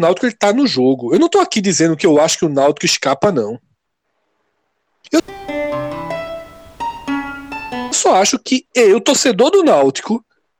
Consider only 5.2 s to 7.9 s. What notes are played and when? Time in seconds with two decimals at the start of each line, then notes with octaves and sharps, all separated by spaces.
5.28 G4
5.48 D4
5.72 C3
5.91 E3
6.10 E5
6.80 A#5
7.07 C#4
7.52 A5
7.72 B3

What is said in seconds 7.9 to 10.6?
só acho que eu, torcedor do Náutico,